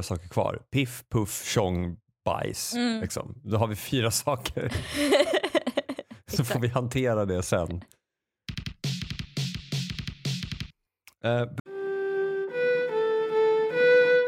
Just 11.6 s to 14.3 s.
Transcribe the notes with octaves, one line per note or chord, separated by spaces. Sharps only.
G4
B4
A4
A4
B4